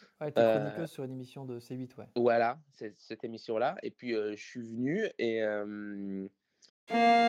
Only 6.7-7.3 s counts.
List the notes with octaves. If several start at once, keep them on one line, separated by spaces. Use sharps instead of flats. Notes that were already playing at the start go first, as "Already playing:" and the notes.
A#3 F5